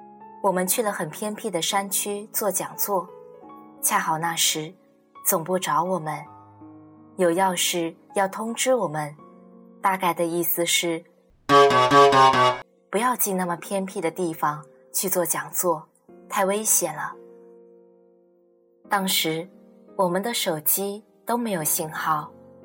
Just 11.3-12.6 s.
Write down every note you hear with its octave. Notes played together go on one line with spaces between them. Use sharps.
C#3
B2
C#3
C3
B2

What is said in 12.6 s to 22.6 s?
不要进那么偏僻的地方去做讲座，太危险了。当时我们的手机都没有信号，